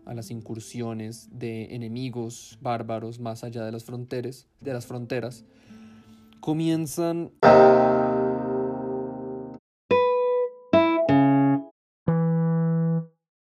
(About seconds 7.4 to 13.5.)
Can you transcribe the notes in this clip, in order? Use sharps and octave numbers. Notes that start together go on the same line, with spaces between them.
D#2 C3 D#3
B4
E4
C#3
E3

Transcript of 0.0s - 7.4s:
a las incursiones de enemigos bárbaros más allá de las fronteras, de las fronteras comienzan